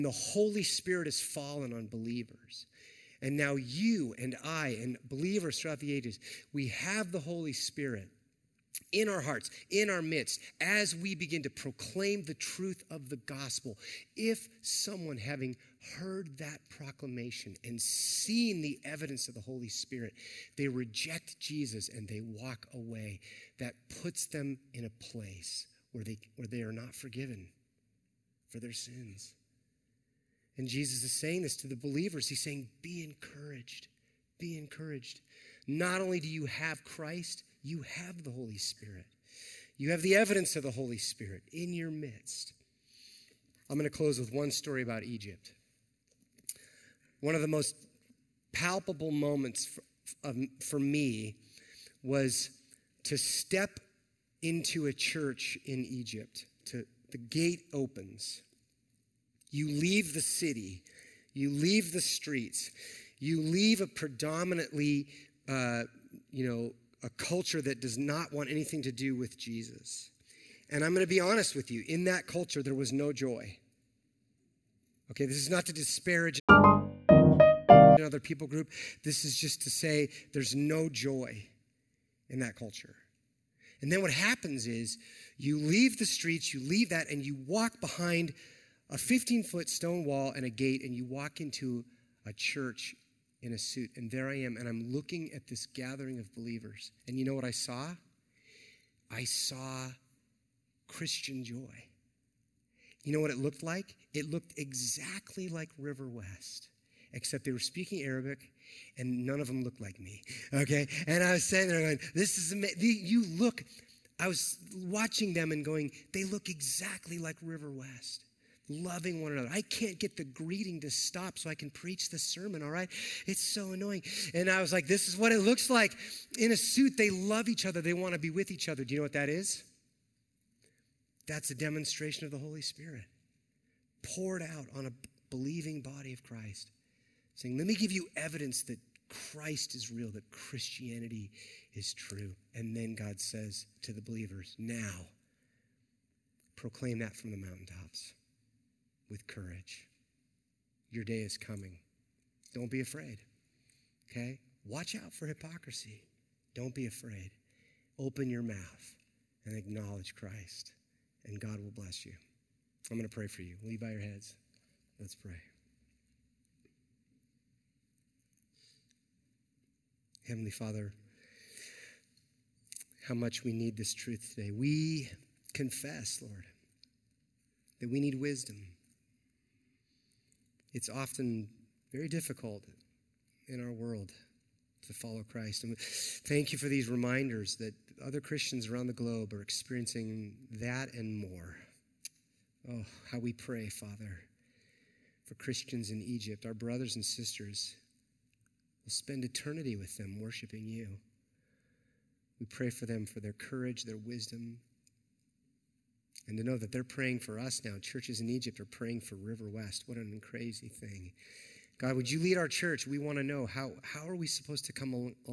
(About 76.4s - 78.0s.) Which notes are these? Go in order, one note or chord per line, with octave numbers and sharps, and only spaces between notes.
G1 G2 D3 G#3 D4 D6 F6
C6 D#6
G1 F2 D#3 D#5
D#5
C2 C3 D#3 D5 F5